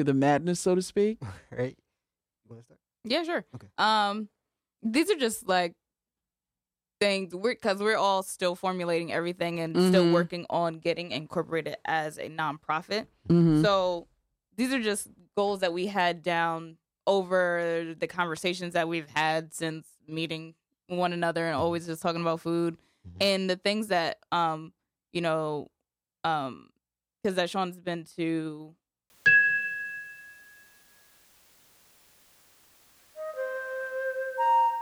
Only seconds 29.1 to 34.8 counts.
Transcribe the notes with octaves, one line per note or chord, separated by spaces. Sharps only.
G#6 E7
D#5
C5
A#5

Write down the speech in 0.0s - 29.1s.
the madness, so to speak. right. You want to start? Yeah, sure. Okay. Um, these are just like things we're because we're all still formulating everything and still Mhm. working on getting incorporated as a nonprofit. Mm-hmm. So these are just goals that we had down over the conversations that we've had since meeting one another and always just talking about food Mhm. and the things that um you know um because Dishaun's been to